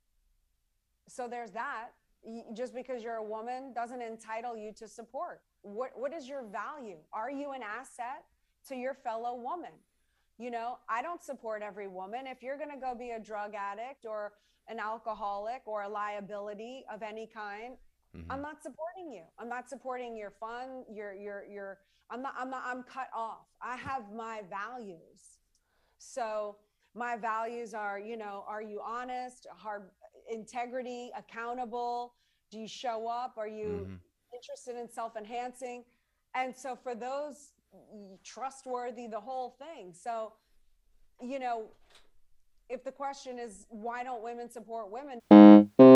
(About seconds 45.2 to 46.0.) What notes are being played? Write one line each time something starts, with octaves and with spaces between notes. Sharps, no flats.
G#2
C3